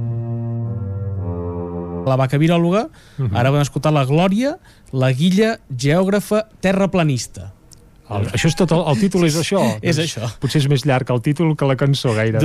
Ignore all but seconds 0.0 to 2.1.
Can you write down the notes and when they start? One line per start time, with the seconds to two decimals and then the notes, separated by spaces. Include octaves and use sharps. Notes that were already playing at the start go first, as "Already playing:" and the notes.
Already playing: A#2
0.66 G2
1.21 F2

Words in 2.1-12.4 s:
la vaca viròloga, Mhm. ara vam escoltar la Glòria, la Guilla, geògrafa terraplanista El, això és tot, el, el títol és això. És Doncs això. Potser és més llarg el títol que la cançó, gairebé.